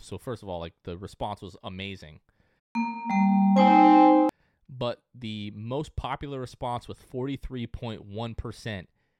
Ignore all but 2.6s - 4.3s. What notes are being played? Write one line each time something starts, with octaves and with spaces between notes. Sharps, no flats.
A#3
G3 A#3
C4 D#4 C5 G#5